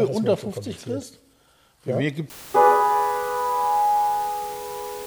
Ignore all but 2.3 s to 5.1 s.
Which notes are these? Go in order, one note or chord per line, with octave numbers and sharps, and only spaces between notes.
G#4 B4 D5